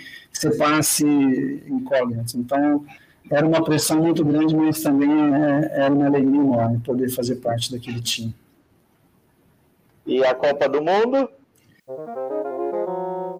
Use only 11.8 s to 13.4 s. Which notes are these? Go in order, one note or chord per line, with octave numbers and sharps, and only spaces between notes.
C3
D#3
A#3
C3 C4
C#3 D#4
C#3 F4
C3
C#3 F4
F3 G#3
F3 F#3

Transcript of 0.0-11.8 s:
você passe incógnito. Então, era uma pressão muito grande, mas também é, era uma alegria enorme poder fazer parte daquele time. E a Copa do Mundo?